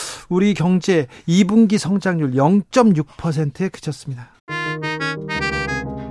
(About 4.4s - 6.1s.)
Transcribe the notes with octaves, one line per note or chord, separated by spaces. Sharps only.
D#3 F4
D#3
D#3 D#4
D#3 C#4
G3
D#4
C#2
G4
C#2 G4
C3 G#4
G#3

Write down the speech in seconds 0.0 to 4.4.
우리 경제 2분기 성장률 0.6%에 그쳤습니다.